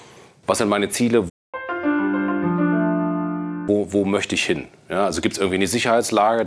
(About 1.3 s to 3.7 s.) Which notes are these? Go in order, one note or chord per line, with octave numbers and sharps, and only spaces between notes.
C5
F4
D4
G3
C5
F4
F3
D4
A3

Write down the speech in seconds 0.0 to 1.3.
Was sind meine Ziele?